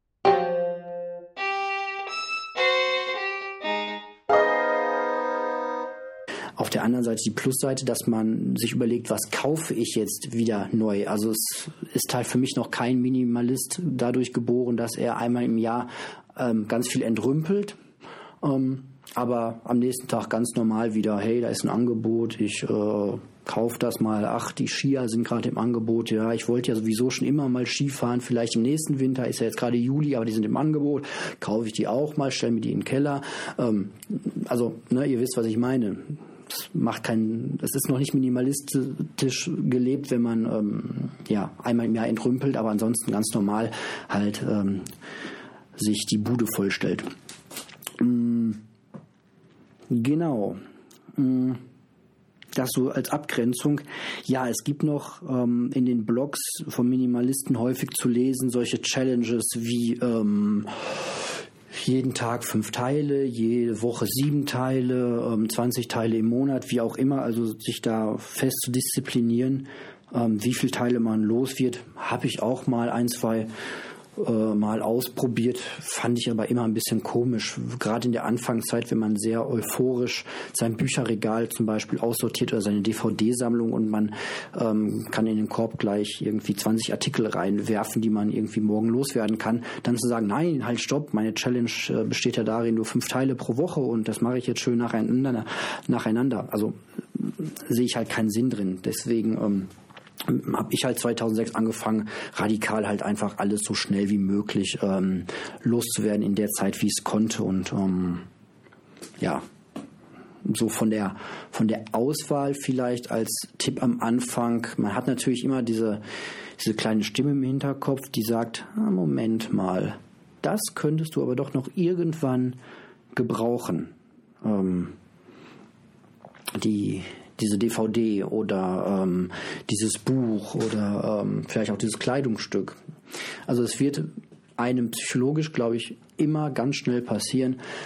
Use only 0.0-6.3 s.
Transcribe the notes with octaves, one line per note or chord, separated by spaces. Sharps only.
F3 F#3 G4
G4
E6
F#4 C5
G4
G#3 D#4
B3 D#4 G#4 C5 D#5 F5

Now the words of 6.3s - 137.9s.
Auf der anderen Seite die Plusseite, dass man sich überlegt, was kaufe ich jetzt wieder neu. Also es ist halt für mich noch kein Minimalist dadurch geboren, dass er einmal im Jahr ähm, ganz viel entrümpelt. Ähm, aber am nächsten Tag ganz normal wieder, hey, da ist ein Angebot, ich äh, kauf das mal, ach, die Skier sind gerade im Angebot, ja, ich wollte ja sowieso schon immer mal Skifahren, vielleicht im nächsten Winter, ist ja jetzt gerade Juli, aber die sind im Angebot, kaufe ich die auch mal, stelle mir die in den Keller. Ähm, also, ne, ihr wisst, was ich meine. Das macht keinen, das ist noch nicht minimalistisch gelebt, wenn man ähm, ja einmal im Jahr entrümpelt, aber ansonsten ganz normal halt ähm, sich die Bude vollstellt. Mm, genau. Das so als Abgrenzung. Ja, es gibt noch ähm, in den Blogs von Minimalisten häufig zu lesen solche Challenges wie ähm, jeden Tag fünf Teile, jede Woche sieben Teile, ähm, 20 Teile im Monat, wie auch immer, also sich da fest zu disziplinieren, ähm, wie viele Teile man los wird, habe ich auch mal ein, zwei äh, mal ausprobiert, fand ich aber immer ein bisschen komisch. Gerade in der Anfangszeit, wenn man sehr euphorisch sein Bücherregal zum Beispiel aussortiert oder seine DVD-Sammlung und man ähm, kann in den Korb gleich irgendwie 20 Artikel reinwerfen, die man irgendwie morgen loswerden kann, dann zu sagen, nein, halt stopp, meine Challenge äh, besteht ja darin, nur fünf Teile pro Woche und das mache ich jetzt schön nacheinander. nacheinander. Also sehe ich halt keinen Sinn drin. Deswegen ähm, habe ich halt 2006 angefangen, radikal halt einfach alles so schnell wie möglich ähm, loszuwerden in der Zeit, wie es konnte und ähm, ja, so von der von der Auswahl vielleicht als Tipp am Anfang. Man hat natürlich immer diese diese kleine Stimme im Hinterkopf, die sagt: ah, Moment mal, das könntest du aber doch noch irgendwann gebrauchen. Ähm, die diese DVD oder ähm, dieses Buch oder ähm, vielleicht auch dieses Kleidungsstück. Also es wird einem psychologisch, glaube ich, immer ganz schnell passieren,